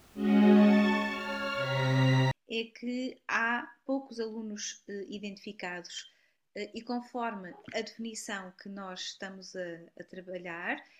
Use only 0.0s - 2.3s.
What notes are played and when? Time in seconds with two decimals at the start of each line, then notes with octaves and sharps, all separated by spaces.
0.13 G#3 C#4 F#4 D#5
0.52 A5 C#6 A6
1.06 C#5 F6
1.54 C3 A#5 B6